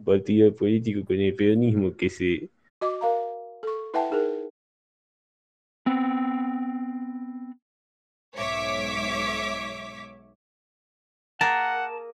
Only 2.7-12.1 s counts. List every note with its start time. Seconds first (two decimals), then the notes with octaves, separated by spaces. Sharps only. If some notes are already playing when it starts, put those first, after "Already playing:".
2.81 F#4 D#5 D6
3.01 A#4 F5 A#5
3.63 A4 C#6
3.94 E4 B4 E5 F#5 G5 A5
4.10 D#4 G#4 A#4
5.86 B3 C4
8.35 B1 G#2 C#5 E5 D6 B6
11.41 A#3 G#4 A#4 F#5 A5